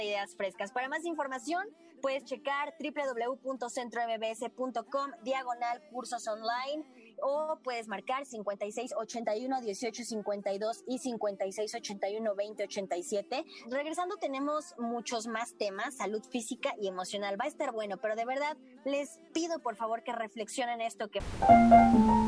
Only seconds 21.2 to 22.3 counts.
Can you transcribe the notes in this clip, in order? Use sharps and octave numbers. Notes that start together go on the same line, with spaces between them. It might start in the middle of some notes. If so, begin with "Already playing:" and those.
G5
A#2 F5
F5
G5
A3
A#5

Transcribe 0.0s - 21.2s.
ideas frescas. Para más información, puedes checar www.centrombs.com diagonal cursos online o puedes marcar 5681 1852 y 5681 2087. Regresando tenemos muchos más temas, salud física y emocional. Va a estar bueno, pero de verdad les pido por favor que reflexionen esto que